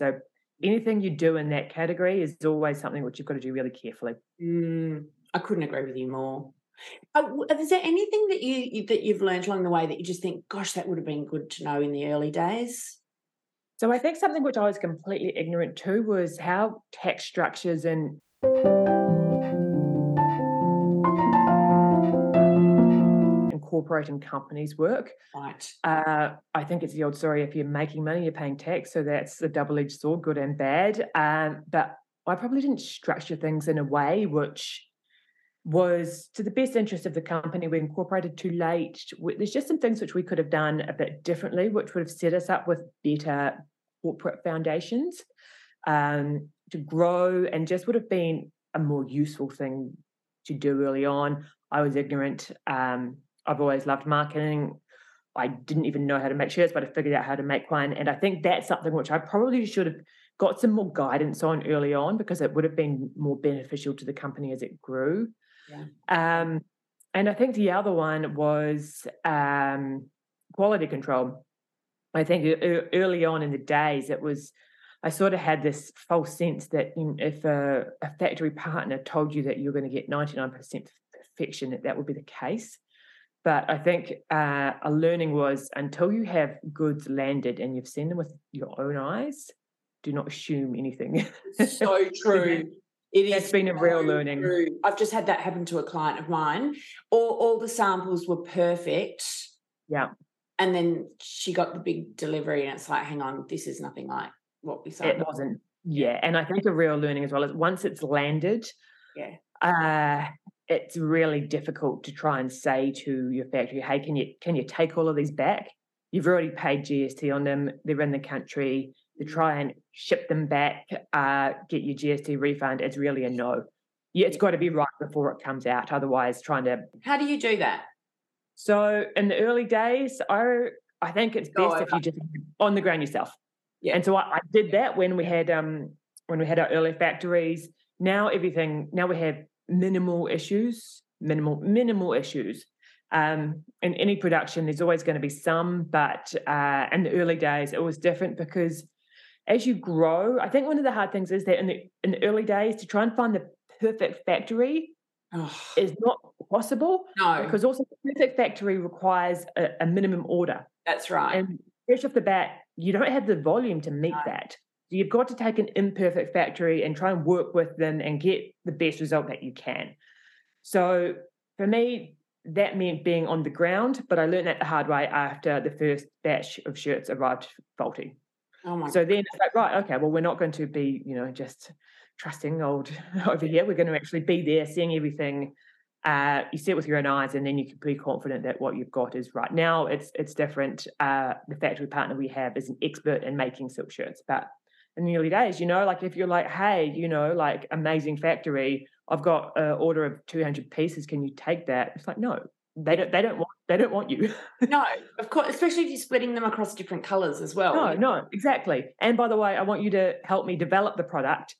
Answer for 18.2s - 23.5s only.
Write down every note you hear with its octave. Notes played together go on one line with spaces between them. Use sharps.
C4 C5
G3 D5
E4 G5
E3
C4
F3
D3
D3
E4 A5
C4
F3
F3
E4 C6
A#5
A#3
A5
F3 F5
F3
E4
C4
F3 E5
F3
A#3
F3
E4